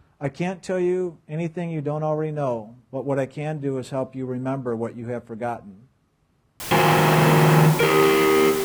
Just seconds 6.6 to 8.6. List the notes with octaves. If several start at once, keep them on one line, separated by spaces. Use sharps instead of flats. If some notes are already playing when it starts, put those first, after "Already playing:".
D#3 F4 F#4 A#4 C5 G#5
G4 A#4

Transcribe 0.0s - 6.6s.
I can't tell you anything you don't already know, but what I can do is help you remember what you have forgotten.